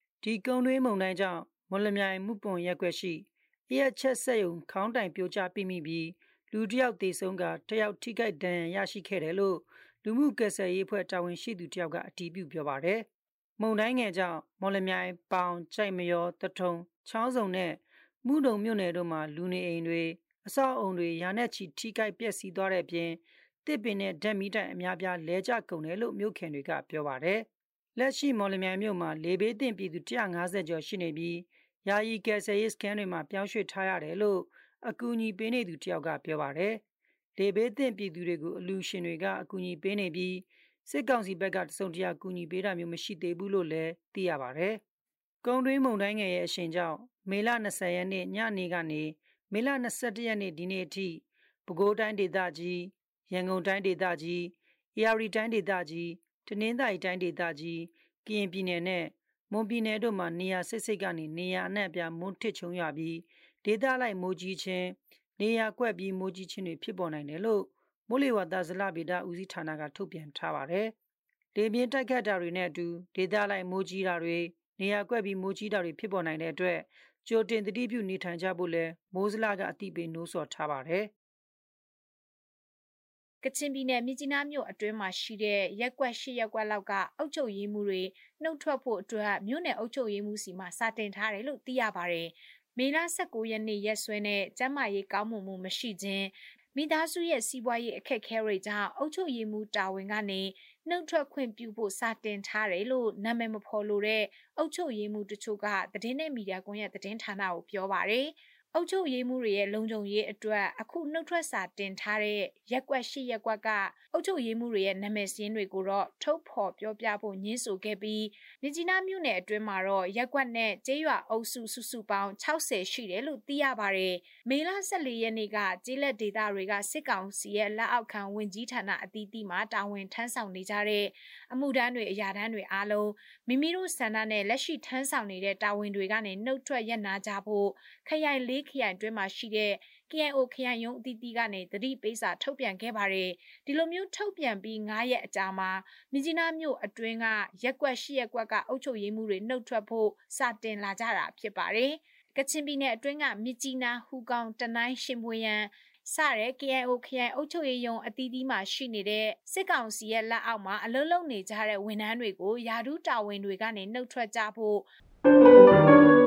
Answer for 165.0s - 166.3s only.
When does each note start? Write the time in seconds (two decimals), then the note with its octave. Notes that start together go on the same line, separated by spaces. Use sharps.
165.24 D4 C5
165.41 B3 B4
165.56 G3
165.67 D#3 D5
165.87 D4 C#5
166.03 B3